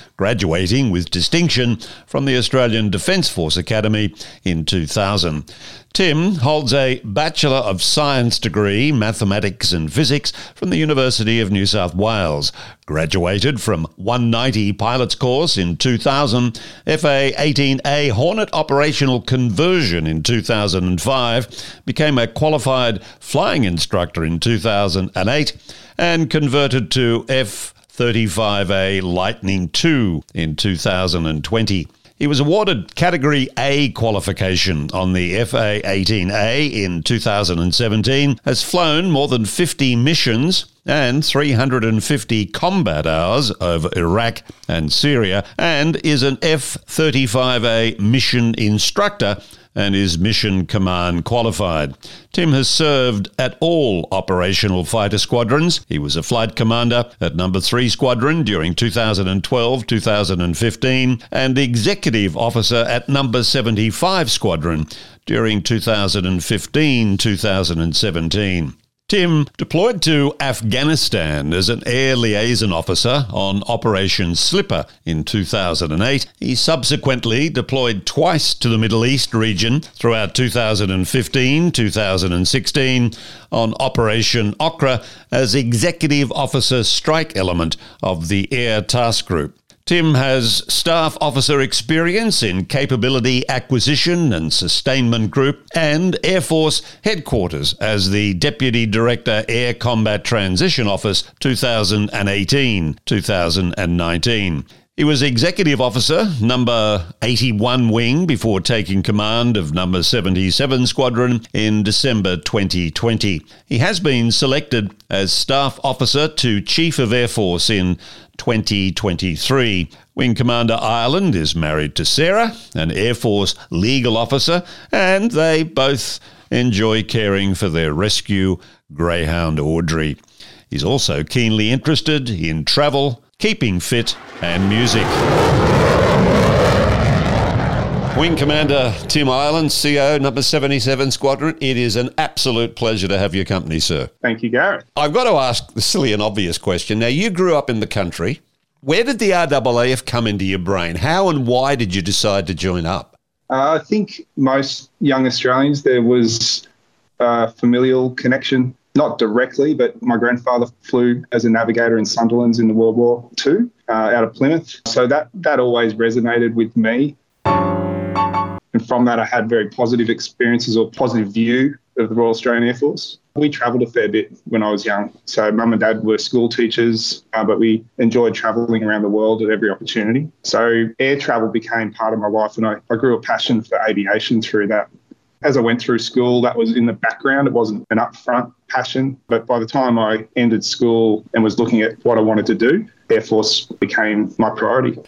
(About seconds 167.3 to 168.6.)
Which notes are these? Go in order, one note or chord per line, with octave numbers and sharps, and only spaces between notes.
G2 F3 C#4 A5 C#6
A5 C#6
A5 C#6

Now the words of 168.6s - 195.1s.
And from that, I had very positive experiences or positive view of the Royal Australian Air Force. We travelled a fair bit when I was young. So mum and dad were school teachers, uh, but we enjoyed travelling around the world at every opportunity. So air travel became part of my life, and I, I grew a passion for aviation through that. As I went through school, that was in the background. It wasn't an upfront passion. But by the time I ended school and was looking at what I wanted to do, Air Force became my priority.